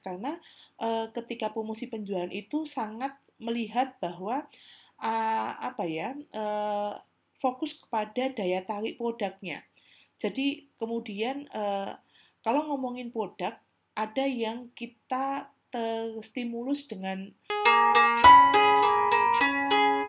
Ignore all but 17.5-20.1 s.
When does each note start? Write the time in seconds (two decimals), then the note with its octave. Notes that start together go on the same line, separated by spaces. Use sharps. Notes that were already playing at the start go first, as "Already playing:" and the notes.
Already playing: G#4
17.65 A#3
17.95 A#3
18.24 C#4 B5
18.54 G#4
18.83 A#3
19.12 A#3
19.41 C#4
19.71 G#4